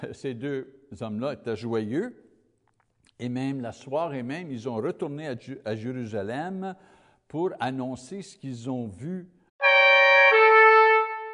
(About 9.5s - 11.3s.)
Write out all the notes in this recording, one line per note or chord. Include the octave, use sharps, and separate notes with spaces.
C#5 D5 G5 A#5
A4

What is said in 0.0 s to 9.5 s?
ces deux hommes-là étaient joyeux et même la soirée même, ils ont retourné à, Jérusalem pour annoncer ce qu'ils ont vu